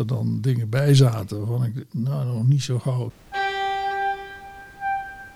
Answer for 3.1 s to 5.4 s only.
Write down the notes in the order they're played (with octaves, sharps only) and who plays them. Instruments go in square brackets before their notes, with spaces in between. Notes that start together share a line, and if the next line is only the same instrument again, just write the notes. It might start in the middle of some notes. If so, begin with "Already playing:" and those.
[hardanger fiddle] G4 [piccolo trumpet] G5
[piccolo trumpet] G5
G5